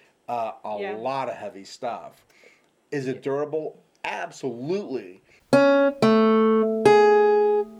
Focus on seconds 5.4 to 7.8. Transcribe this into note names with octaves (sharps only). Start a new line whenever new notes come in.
C#4
A3
G#4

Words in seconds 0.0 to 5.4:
uh, a yeah. lot of heavy stuff. Is it durable? Absolutely.